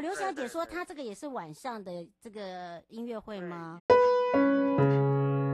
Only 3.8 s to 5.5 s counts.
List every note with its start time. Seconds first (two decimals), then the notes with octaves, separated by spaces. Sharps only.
3.90 B4
4.34 C#4
4.78 C#3